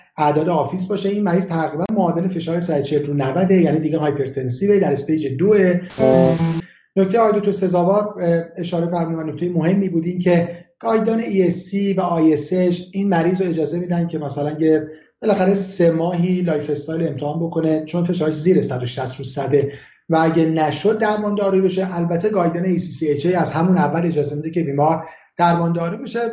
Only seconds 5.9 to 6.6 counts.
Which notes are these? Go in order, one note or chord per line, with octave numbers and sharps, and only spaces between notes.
C3 A3
F3
E3
E3